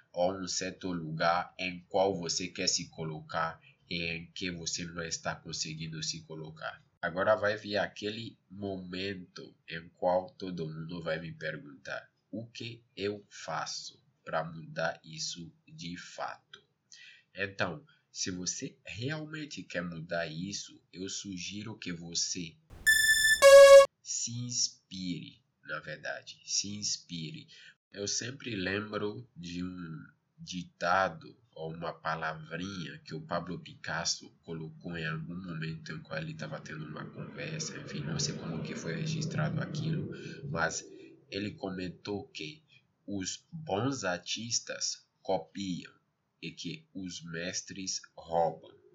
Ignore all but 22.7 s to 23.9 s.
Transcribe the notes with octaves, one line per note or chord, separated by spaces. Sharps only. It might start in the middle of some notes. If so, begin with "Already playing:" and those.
A6
C#5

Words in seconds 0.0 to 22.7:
ou um certo lugar em qual você quer se colocar e em que você não está conseguindo se colocar. Agora vai vir aquele momento em qual todo mundo vai me perguntar: o que eu faço para mudar isso de fato? Então, se você realmente quer mudar isso, eu sugiro que você